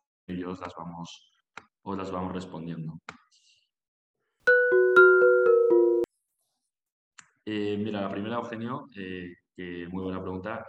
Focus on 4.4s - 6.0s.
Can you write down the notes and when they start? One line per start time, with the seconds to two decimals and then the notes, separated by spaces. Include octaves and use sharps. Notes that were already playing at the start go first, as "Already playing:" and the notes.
4.47 B4 F#6
4.72 F#4
4.96 F#4 F6
5.21 B4
5.46 A#4
5.70 F4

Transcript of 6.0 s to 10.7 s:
Eh, mira, la primera, Eugenio, que muy buena pregunta.